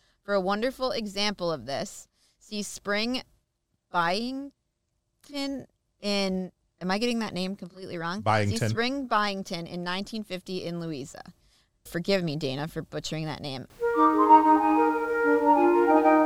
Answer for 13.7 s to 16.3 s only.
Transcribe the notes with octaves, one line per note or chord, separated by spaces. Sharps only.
A#4
D#4 D6
G#4
C6
D#4 A#5
D#4
G5
D#4 G#5
A#4
A#4
A#4
D4
D4
A#5
F4 G#5
A#4
D#4 G5
G#5
D#4 G5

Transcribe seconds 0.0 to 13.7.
For a wonderful example of this, see Spring Byington in. Am I getting that name completely wrong? Byington. See Spring Byington in 1950 in Louisa. Forgive me, Dana, for butchering that name.